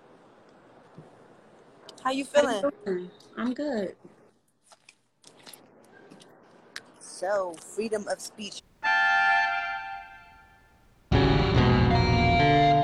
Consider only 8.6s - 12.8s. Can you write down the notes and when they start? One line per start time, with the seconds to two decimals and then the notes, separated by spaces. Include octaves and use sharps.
8.84 F5 G5 A5
11.12 D1 G#1 C#3 G3 F#4
11.54 E1 A#1 G#2 B2
11.91 F5 A#5
12.40 D3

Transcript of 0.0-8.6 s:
How you How feeling? I'm good. So, freedom of speech.